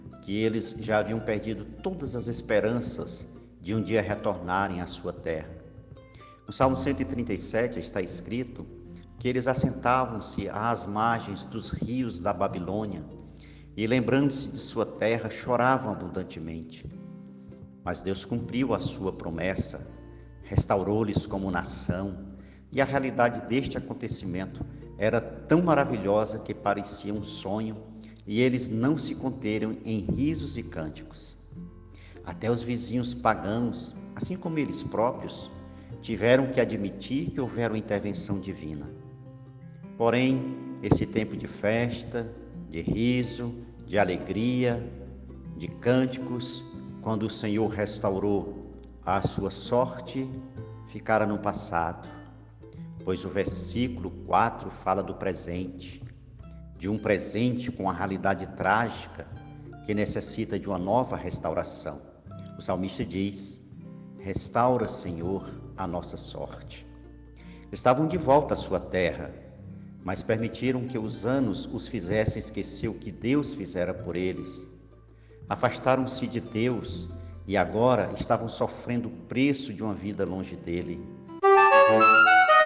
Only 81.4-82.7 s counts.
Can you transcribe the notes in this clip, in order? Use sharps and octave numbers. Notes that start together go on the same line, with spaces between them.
G4
A5
C#5
A2
E6
F6
F#5
D#5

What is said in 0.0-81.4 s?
que eles já haviam perdido todas as esperanças de um dia retornarem à sua terra. No Salmo 137 está escrito que eles assentavam-se às margens dos rios da Babilônia e, lembrando-se de sua terra, choravam abundantemente. Mas Deus cumpriu a sua promessa, restaurou-lhes como nação e a realidade deste acontecimento era tão maravilhosa que parecia um sonho e eles não se conteram em risos e cânticos. Até os vizinhos pagãos, assim como eles próprios, tiveram que admitir que houvera uma intervenção divina. Porém, esse tempo de festa, de riso, de alegria, de cânticos, quando o Senhor restaurou a sua sorte, ficara no passado pois o versículo 4 fala do presente, de um presente com a realidade trágica que necessita de uma nova restauração. O salmista diz: Restaura, Senhor, a nossa sorte. Estavam de volta à sua terra, mas permitiram que os anos os fizessem esquecer o que Deus fizera por eles. Afastaram-se de Deus e agora estavam sofrendo o preço de uma vida longe dele